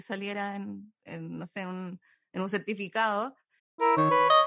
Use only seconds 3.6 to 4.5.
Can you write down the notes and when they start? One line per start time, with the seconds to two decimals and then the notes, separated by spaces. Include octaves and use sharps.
3.81 E4 A#4
3.97 D#3 C#5
4.11 B4
4.30 D#5